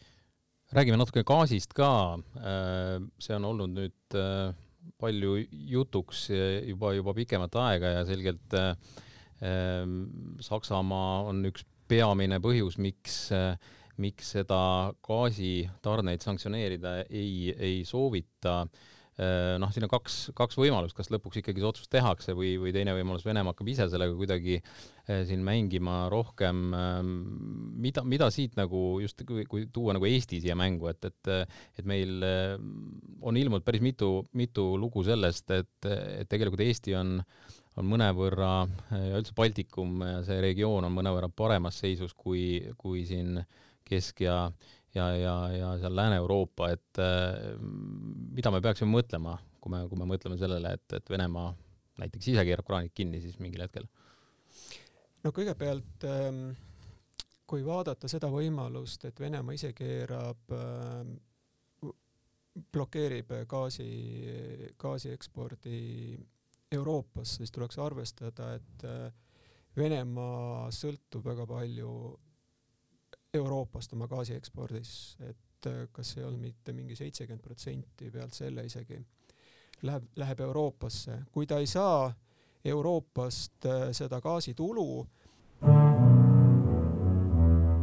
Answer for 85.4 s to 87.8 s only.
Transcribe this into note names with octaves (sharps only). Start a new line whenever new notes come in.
A2 D3
F#2 B2
E2 A2
F#2
E2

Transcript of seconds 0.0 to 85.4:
räägime natuke gaasist ka. see on olnud nüüd palju jutuks juba, juba pikemat aega ja selgelt äh, Saksamaa on üks peamine põhjus, miks äh, miks seda gaasitarneid sanktsioneerida ei, ei soovita. Äh, noh, siin on kaks, kaks võimalust, kas lõpuks ikkagi see otsus tehakse või, või teine võimalus, Venemaa hakkab ise sellega kuidagi äh, siin mängima rohkem. Ähm, mida, mida siit nagu just, kui, tuua nagu Eesti siia mängu, et, et, et meil äh, on ilmunud päris mitu, mitu lugu sellest, et, et tegelikult Eesti on on mõnevõrra ja üldse Baltikum ja see regioon on mõnevõrra paremas seisus kui, kui siin Kesk- ja, ja, ja, ja seal Lääne-Euroopa, et äh, mida me peaksime mõtlema, kui me, kui me mõtleme sellele, et, et Venemaa näiteks ise keerab kraanid kinni siis mingil hetkel? no kõigepealt ähm, kui vaadata seda võimalust, et Venemaa ise keerab, ähm, blokeerib gaasi, gaasi ekspordi Euroopasse, siis tuleks arvestada, et äh, Venemaa sõltub väga palju Euroopast oma gaasi ekspordis, et äh, kas ei olnud mitte mingi seitsekümmend protsenti pealt selle isegi läheb, läheb Euroopasse. kui ta ei saa Euroopast äh, seda gaasitulu,